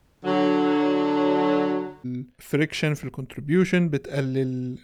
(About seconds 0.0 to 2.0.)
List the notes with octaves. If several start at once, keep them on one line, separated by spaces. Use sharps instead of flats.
D3 F#3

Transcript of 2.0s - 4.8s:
friction في ال contribution بتقلل